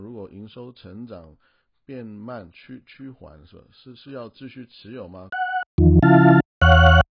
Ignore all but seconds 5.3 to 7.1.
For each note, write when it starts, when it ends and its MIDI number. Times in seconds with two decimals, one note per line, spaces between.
5.32 5.63 78
5.78 5.99 40
5.78 5.99 51
5.78 5.99 53
6.03 6.40 49
6.03 6.40 53
6.03 6.40 64
6.03 6.40 77
6.03 6.40 81
6.62 7.01 40
6.62 7.01 73
6.62 7.01 77
6.62 7.01 78
6.62 7.01 90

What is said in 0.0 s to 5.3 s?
如果营收成长变慢趋趋缓，是是是要继续持有吗？